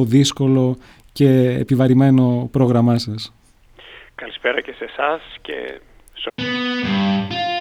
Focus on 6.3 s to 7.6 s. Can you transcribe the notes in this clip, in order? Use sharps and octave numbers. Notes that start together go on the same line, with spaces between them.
B3
G2
F4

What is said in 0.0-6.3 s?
δύσκολο και επιβαρημένο πρόγραμμά σας. Καλησπέρα και σε εσάς και σε